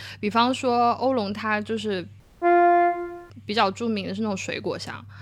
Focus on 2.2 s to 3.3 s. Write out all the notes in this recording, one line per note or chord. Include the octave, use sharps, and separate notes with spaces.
F4